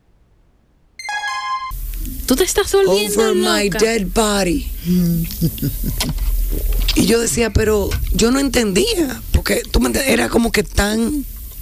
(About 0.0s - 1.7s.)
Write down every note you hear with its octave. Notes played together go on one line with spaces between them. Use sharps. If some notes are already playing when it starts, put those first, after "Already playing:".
C7
G#5
G#6
C6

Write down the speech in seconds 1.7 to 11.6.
Tú te estás volviendo Over my dead body. y yo decía, pero yo no entendía, porque tú me era como que tan...